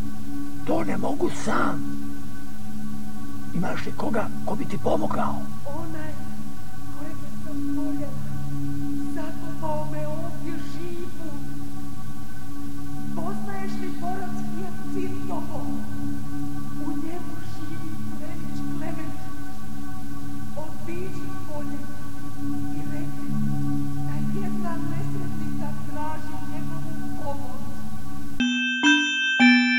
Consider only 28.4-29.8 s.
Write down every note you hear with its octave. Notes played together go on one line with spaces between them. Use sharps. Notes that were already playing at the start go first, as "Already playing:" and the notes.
Already playing: B3 G6 E7 G7
D4 G6 E7 G7
B3 A6 D7 G7